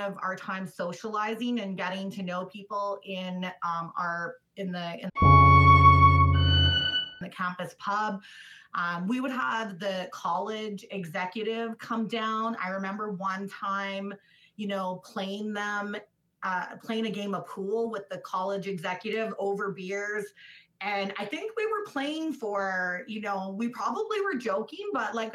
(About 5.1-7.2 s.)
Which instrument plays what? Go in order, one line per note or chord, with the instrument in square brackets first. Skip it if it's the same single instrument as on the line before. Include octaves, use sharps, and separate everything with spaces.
[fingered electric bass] F2 C#3 [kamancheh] C#6
[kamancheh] F#6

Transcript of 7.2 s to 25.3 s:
the campus pub. Um, we would have the college executive come down. I remember one time, you know, playing them uh, playing a game of pool with the college executive over beers. And I think we were playing for, you know, we probably were joking, but like